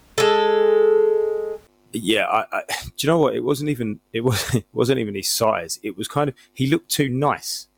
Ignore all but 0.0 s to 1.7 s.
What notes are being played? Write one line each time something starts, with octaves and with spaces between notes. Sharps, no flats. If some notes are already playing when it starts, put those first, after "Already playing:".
G#3 A4